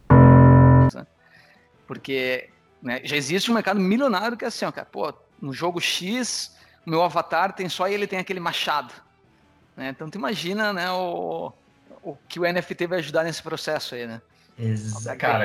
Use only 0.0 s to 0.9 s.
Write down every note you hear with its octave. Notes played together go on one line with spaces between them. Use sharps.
F1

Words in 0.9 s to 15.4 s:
né? Porque né? Já existe um mercado milionário que é assim, ó, cara, pô, no jogo X, meu avatar tem só ele tem aquele machado. Né? Então tu imagina, né, o, o que o NFT vai ajudar nesse processo aí, né? Exato. Cara,